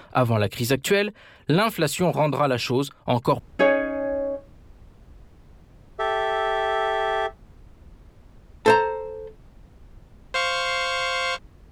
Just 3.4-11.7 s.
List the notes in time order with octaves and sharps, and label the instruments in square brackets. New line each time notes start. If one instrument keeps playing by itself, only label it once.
[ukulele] C#4 D#4 G#4 C#5
[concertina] G4 A4 E5
[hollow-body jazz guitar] A4 C5 A#5
[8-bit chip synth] C5 F5 C#6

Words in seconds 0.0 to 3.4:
avant la crise actuelle, l'inflation rendra la chose encore